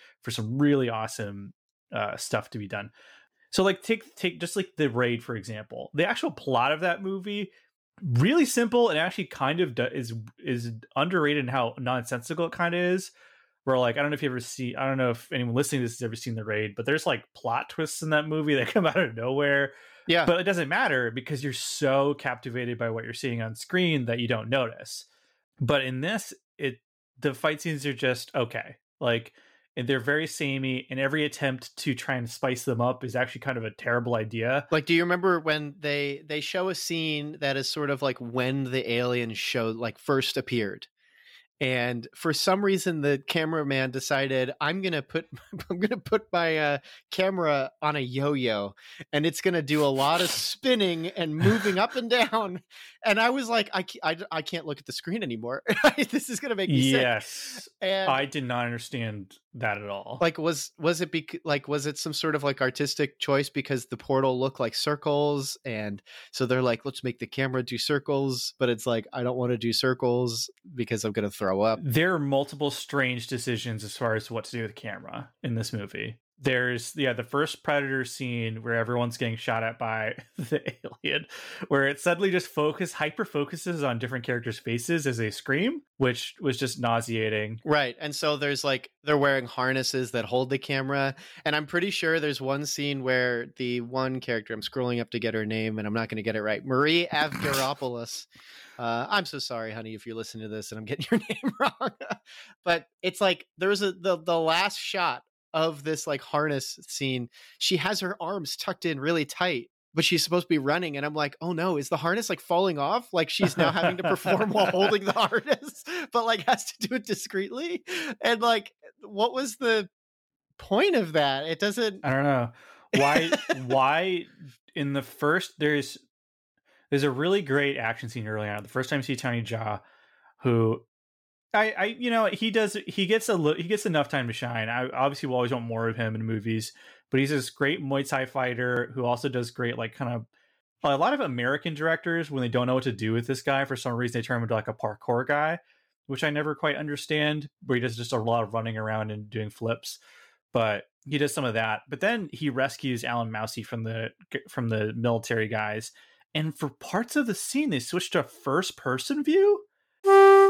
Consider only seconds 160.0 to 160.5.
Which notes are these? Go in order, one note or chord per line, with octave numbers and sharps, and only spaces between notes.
G4